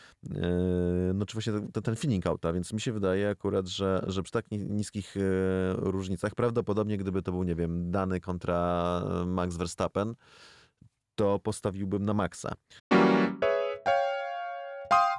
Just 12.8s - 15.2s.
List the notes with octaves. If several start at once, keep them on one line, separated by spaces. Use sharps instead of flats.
E3 F#3 G3 A#3 C#4 F#4
G#4 B4 C#5 E5
C#5 F5 G5
F5 G5 C6 D#6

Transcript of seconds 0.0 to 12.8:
E, no czy właśnie ten, ten feeling auta, więc mi się wydaje akurat, że, że przy tak niskich e, różnicach, prawdopodobnie gdyby to był, nie wiem, dany kontra Max Verstappen, to postawiłbym na Maxa,